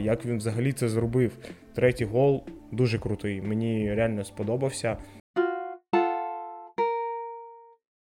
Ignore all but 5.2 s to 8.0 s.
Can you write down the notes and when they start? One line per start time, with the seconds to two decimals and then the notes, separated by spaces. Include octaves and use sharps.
5.36 F4 F#4
5.93 F4 A4 F#5 A5
6.78 A#4